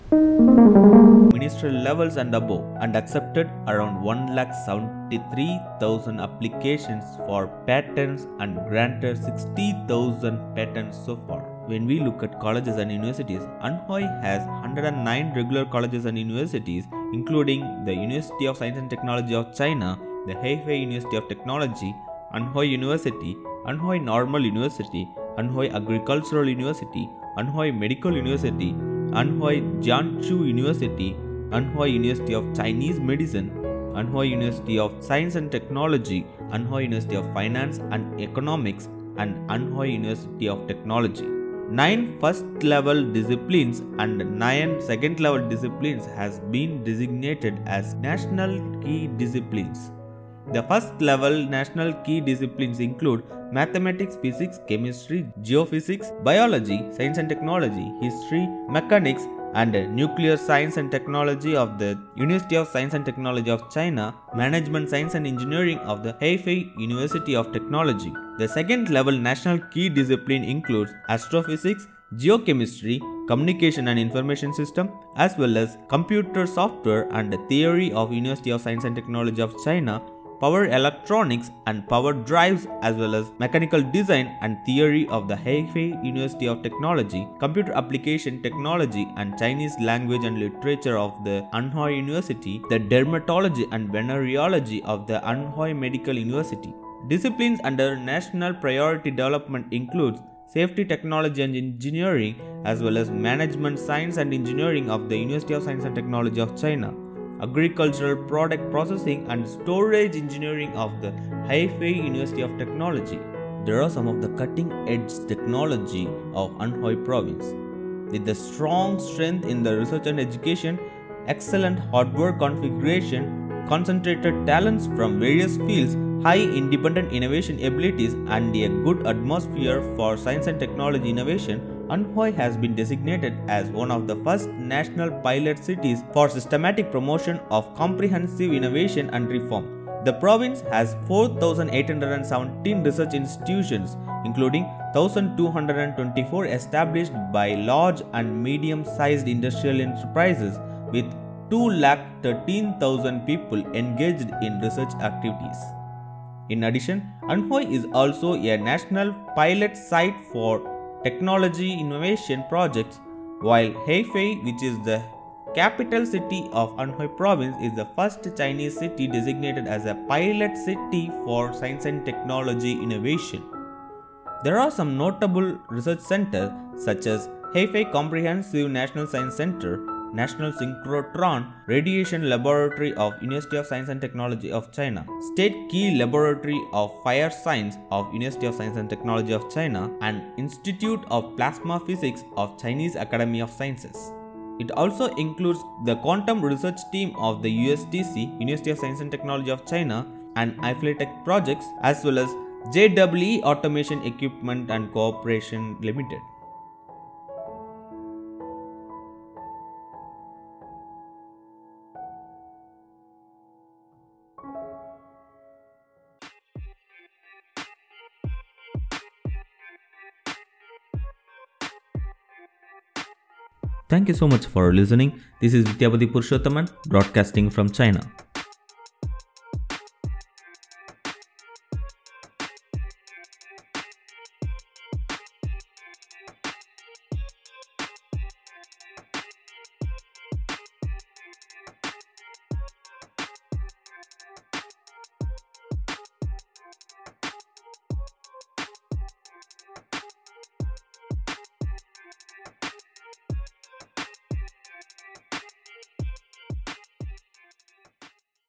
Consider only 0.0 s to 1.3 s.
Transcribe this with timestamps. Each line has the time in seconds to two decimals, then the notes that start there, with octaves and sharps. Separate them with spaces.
0.12 D#4
0.39 A#3
0.48 C4
0.58 A#3
0.65 G#3
0.75 G3
0.84 G#3
0.93 A#3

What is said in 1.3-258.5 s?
ministerial levels and above, and accepted around 1,73,000 applications for patents and granted 60,000 patents so far. When we look at colleges and universities, Anhui has 109 regular colleges and universities, including the University of Science and Technology of China, the Hefei University of Technology, Anhui University, Anhui Normal University, Anhui Agricultural University, Anhui Medical University, Anhui Jianzhu University, Anhui University of Chinese Medicine, Anhui University of Science and Technology, Anhui University of Finance and Economics, and Anhui University of Technology. Nine first level disciplines and nine second level disciplines has been designated as national key disciplines. The first level national key disciplines include mathematics, physics, chemistry, geophysics, biology, science and technology, history, mechanics, and nuclear science and technology of the University of Science and Technology of China, management science and engineering of the Hefei University of Technology. The second level national key discipline includes astrophysics, geochemistry, communication and information system, as well as computer software and the theory of University of Science and Technology of China, power electronics and power drives as well as mechanical design and theory of the Hefei University of Technology, computer application technology and Chinese language and literature of the Anhui University, the dermatology and venereology of the Anhui Medical University. Disciplines under national priority development includes safety technology and engineering as well as management science and engineering of the University of Science and Technology of China agricultural product processing and storage engineering of the Hefei University of Technology. There are some of the cutting edge technology of Anhui province. With the strong strength in the research and education, excellent hardware configuration, concentrated talents from various fields, high independent innovation abilities, and a good atmosphere for science and technology innovation, Anhui has been designated as one of the first national pilot cities for systematic promotion of comprehensive innovation and reform. The province has 4,817 research institutions, including 1,224 established by large and medium sized industrial enterprises, with 2,13,000 people engaged in research activities. In addition, Anhui is also a national pilot site for technology innovation projects, while Hefei, which is the capital city of Anhui province, is the first Chinese city designated as a pilot city for science and technology innovation. There are some notable research centers such as Hefei Comprehensive National Science Center, National Synchrotron Radiation Laboratory of University of Science and Technology of China, State Key Laboratory of Fire Science of University of Science and Technology of China, and Institute of Plasma Physics of Chinese Academy of Sciences. It also includes the quantum research team of the USTC, University of Science and Technology of China, and iFlytek projects, as well as JWE Automation Equipment and Cooperation Limited. Thank you so much for listening. This is Vithiyapathy Purushothaman broadcasting from China.